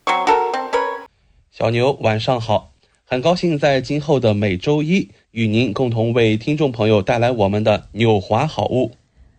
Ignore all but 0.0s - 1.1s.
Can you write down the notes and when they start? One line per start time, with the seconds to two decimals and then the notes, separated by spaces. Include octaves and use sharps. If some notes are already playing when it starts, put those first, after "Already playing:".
0.07 F#3 C4 C#6
0.27 F#4 A4 A#4
0.54 C4
0.73 C#4 A#4 B4 C#5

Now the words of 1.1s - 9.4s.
小牛晚上好，很高兴在今后的每周一与您共同为听众朋友带来我们的纽华好物。